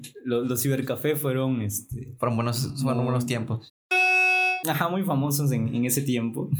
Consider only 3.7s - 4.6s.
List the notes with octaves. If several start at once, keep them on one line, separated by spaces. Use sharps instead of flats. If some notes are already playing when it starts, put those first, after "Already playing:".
F#4